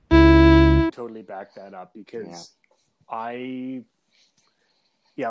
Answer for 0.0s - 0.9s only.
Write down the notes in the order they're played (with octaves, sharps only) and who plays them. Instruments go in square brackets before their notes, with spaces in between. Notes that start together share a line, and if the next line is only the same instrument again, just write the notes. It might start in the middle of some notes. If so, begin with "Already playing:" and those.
[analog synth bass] C#2 [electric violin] E4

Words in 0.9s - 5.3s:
totally back that up because I yeah,